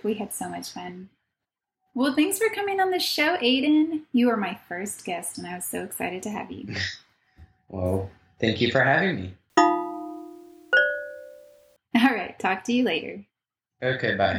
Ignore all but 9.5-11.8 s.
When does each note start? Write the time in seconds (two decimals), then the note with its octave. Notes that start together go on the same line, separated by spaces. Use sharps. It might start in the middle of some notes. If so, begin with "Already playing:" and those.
9.57 D#4 F4 F5 B5 D#6
10.73 C5 D5